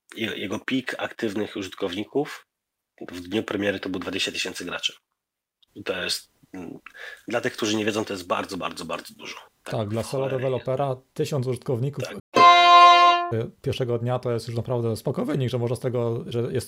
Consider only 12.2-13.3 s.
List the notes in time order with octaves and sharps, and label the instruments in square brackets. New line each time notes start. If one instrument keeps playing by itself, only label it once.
[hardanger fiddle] F4 [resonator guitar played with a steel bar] C5 [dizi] C6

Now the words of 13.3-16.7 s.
Y, pierwszego dnia to jest już naprawdę spoko wynik, że może z tego, że jest